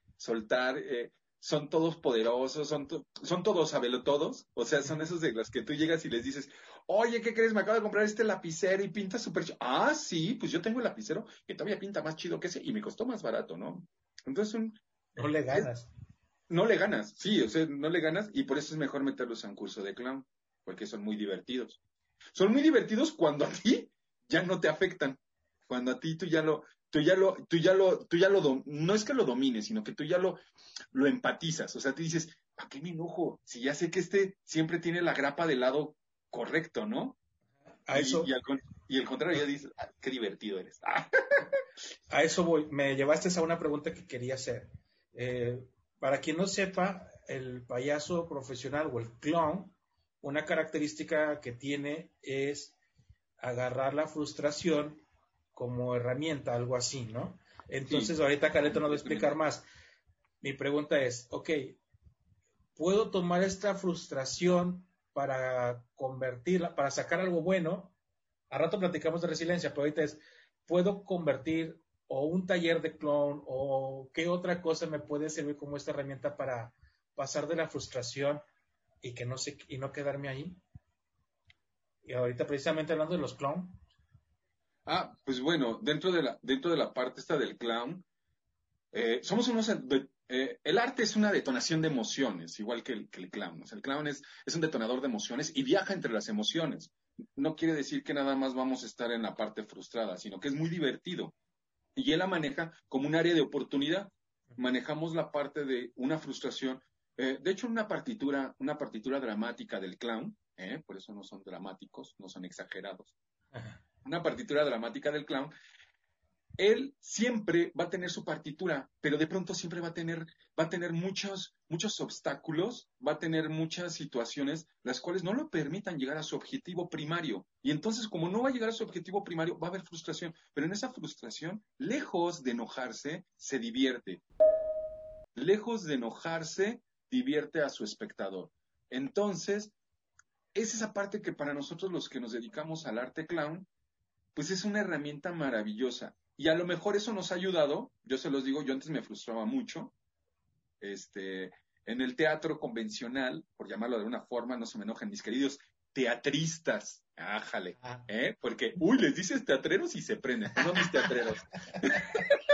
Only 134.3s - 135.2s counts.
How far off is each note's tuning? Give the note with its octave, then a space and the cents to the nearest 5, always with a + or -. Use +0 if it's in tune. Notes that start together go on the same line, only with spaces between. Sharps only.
D#5 +10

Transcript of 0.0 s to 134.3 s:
soltar. Eh, son todos poderosos, son, son todos todos, o sea, son esos de los que tú llegas y les dices, oye, ¿qué crees? Me acabo de comprar este lapicero y pinta súper chido. Ah, sí, pues yo tengo el lapicero que todavía pinta más chido que ese y me costó más barato, ¿no? Entonces, un, no le ganas. no le ganas, sí, o sea, no le ganas y por eso es mejor meterlos a un curso de clown, porque son muy divertidos. Son muy divertidos cuando a ti ya no te afectan, cuando a ti tú ya lo, tú ya lo, tú ya lo, tú ya lo, no es que lo domines, sino que tú ya lo, lo empatizas. O sea, te dices, ¿a qué me enojo? Si ya sé que este siempre tiene la grapa del lado correcto, ¿no? A eso. Y, el contrario, ya dices, ah, qué divertido eres. a eso voy. Me llevaste a una pregunta que quería hacer. Eh, para quien no sepa, el payaso profesional o el clown, una característica que tiene es agarrar la frustración como herramienta, algo así, ¿no? Entonces, ahorita Careto nos va a explicar más. Mi pregunta es, ok, ¿puedo tomar esta frustración para convertirla, para sacar algo bueno? A rato platicamos de resiliencia, pero ahorita es, ¿puedo convertir o un taller de clon o qué otra cosa me puede servir como esta herramienta para pasar de la frustración y que no sé y no quedarme ahí? Y ahorita precisamente hablando de los clones, Ah, pues bueno, dentro de la, dentro de la parte esta del clown, eh, somos unos, eh, el arte es una detonación de emociones, igual que el, que el clown. el clown es, es un detonador de emociones y viaja entre las emociones. No quiere decir que nada más vamos a estar en la parte frustrada, sino que es muy divertido. Y él la maneja como un área de oportunidad. Manejamos la parte de una frustración. Eh, de hecho, una partitura, una partitura dramática del clown, eh, por eso no son dramáticos, no son exagerados una partitura dramática del clown, él siempre va a tener su partitura, pero de pronto siempre va a tener, va a tener muchos, muchos obstáculos, va a tener muchas situaciones las cuales no lo permitan llegar a su objetivo primario. Y entonces, como no va a llegar a su objetivo primario, va a haber frustración. Pero en esa frustración, lejos de enojarse, se divierte.